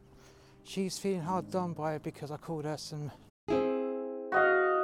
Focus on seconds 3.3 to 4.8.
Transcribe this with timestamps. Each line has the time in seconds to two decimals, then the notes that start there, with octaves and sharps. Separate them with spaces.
3.48 C4 E4 G#4
4.32 F#4 D#5 F5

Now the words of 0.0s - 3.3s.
she's feeling hard done by because I called her some